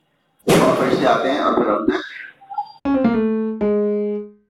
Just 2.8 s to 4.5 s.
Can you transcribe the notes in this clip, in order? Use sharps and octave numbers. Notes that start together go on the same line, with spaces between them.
C#4
C4
A#3
A3
G#3